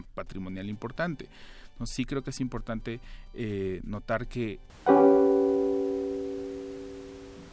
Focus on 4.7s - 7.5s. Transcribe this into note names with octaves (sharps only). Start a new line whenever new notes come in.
C#4 G4 B4 F#5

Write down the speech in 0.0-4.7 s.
patrimonial importante. Sí creo que es importante eh, notar que